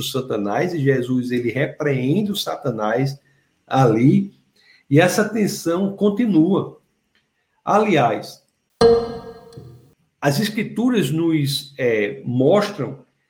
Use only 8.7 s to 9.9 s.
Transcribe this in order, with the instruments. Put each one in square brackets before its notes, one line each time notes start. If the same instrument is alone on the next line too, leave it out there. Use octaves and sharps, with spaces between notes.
[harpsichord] A#3